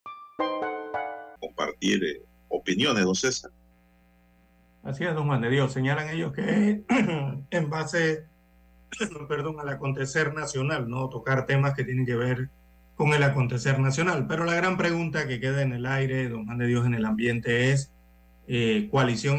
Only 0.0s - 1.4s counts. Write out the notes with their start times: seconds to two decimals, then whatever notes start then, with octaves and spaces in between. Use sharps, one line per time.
0.06 D6
0.39 D#4 B4 C5 D#5 G5 C6
0.62 A4 F#5
0.94 D5 F5 F#5 G#5 B5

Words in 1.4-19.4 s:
compartir eh, opiniones, don César. Así es, don Juan de Dios. Señalan ellos que en base, perdón, al acontecer nacional, no tocar temas que tienen que ver con el acontecer nacional. Pero la gran pregunta que queda en el aire, don Juan de Dios, en el ambiente es eh, coalición